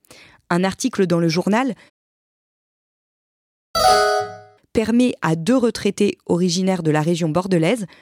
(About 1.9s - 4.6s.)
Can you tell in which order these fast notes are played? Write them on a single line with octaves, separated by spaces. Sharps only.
E5 D#5 F#5 G#4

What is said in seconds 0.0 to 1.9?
Un article dans le journal